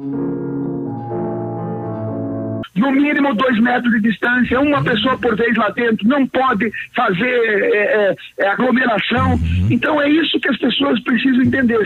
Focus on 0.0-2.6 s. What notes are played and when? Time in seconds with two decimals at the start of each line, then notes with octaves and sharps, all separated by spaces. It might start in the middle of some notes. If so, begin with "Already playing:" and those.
Already playing: C#3
0.13 F3 A#3
0.37 C#3
0.61 F3 A#3
0.86 A#2
1.10 F3 A3 D4 F4
1.34 A#2
1.58 F3 A3 D4 F4
1.82 A2
2.06 F3 C#4 F4
2.30 A2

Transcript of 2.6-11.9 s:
No mínimo dois metros de distância, uma uhum. pessoa por vez lá dentro, não pode fazer é, é, aglomeração. Uhum. Então é isso que as pessoas precisam entender.